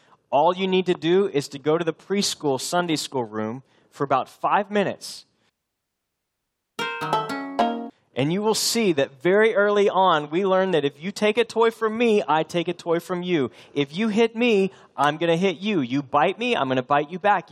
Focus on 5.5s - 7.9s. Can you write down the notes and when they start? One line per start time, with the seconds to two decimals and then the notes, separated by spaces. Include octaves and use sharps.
6.79 A#4 C5
7.01 D#3 F#3
7.13 A4 E5
7.29 C#4
7.59 A#3 D#4 A#4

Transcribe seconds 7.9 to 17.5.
and you will see that very early on we learn that if you take a toy from me, I take a toy from you. If you hit me, I'm going to hit you. You bite me, I'm going to bite you back.